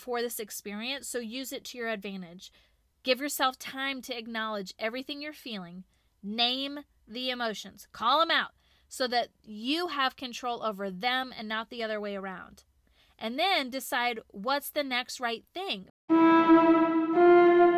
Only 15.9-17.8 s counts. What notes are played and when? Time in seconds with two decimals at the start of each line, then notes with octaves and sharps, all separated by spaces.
16.12 E4
17.15 F4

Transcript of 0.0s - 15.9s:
for this experience, so use it to your advantage. Give yourself time to acknowledge everything you're feeling. Name the emotions, call them out so that you have control over them and not the other way around. And then decide what's the next right thing